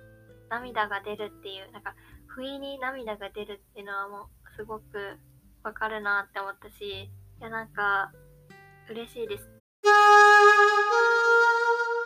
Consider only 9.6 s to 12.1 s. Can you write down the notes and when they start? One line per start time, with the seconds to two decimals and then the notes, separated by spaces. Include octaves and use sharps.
9.84 G#4
10.90 A#4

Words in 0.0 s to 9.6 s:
涙が出るっていう、なんか、不意に涙が出るっていうのはもう、すごくわかるなって思ったし、いや、なんか、嬉しいです。